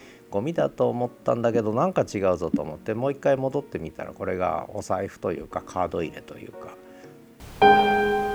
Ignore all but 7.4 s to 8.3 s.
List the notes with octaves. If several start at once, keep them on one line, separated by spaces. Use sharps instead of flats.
G#3 G5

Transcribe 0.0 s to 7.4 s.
ゴミだと思ったんだけどなんか違うぞと思ってもう一回戻ってみたらこれがお財布というかカード入れというか